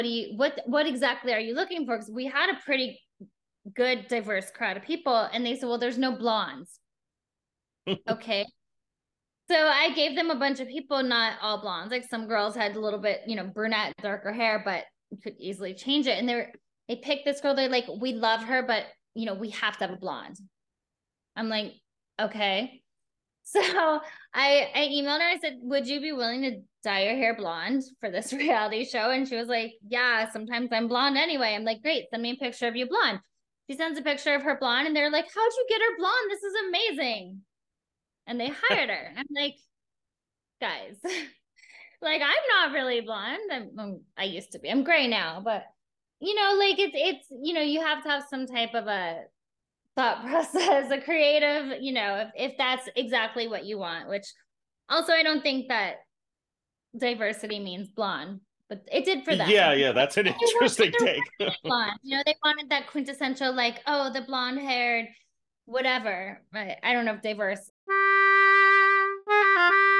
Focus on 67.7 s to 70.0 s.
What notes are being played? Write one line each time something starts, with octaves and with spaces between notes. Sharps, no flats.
G4
G#4
G4
F4
G4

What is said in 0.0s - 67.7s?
do you what what exactly are you looking for? Because we had a pretty good diverse crowd of people. And they said, Well, there's no blondes. okay. So I gave them a bunch of people, not all blondes. Like some girls had a little bit, you know, brunette, darker hair, but could easily change it. And they were they picked this girl, they're like, we love her, but you know, we have to have a blonde. I'm like, okay. So I I emailed her. I said, "Would you be willing to dye your hair blonde for this reality show?" And she was like, "Yeah, sometimes I'm blonde anyway." I'm like, "Great, send me a picture of you blonde." She sends a picture of her blonde, and they're like, "How'd you get her blonde? This is amazing!" And they hired her. I'm like, guys, like I'm not really blonde. I'm, I'm I used to be. I'm gray now, but you know, like it's it's you know, you have to have some type of a thought process, a creative, you know, if, if that's exactly what you want, which also I don't think that diversity means blonde, but it did for them. Yeah, yeah, that's an interesting take. blonde. You know, they wanted that quintessential, like, oh, the blonde haired, whatever. I, I don't know if diverse